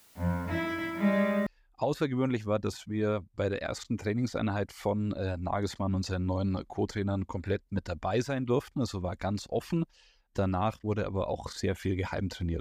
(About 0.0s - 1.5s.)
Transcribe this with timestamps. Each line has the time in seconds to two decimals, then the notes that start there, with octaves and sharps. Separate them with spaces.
0.17 F2
0.49 E4
0.94 G3 G#3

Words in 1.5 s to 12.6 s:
Außergewöhnlich war, dass wir bei der ersten Trainingseinheit von äh, Nagelsmann und seinen neuen Co-Trainern komplett mit dabei sein durften. Also war ganz offen. Danach wurde aber auch sehr viel geheim trainiert.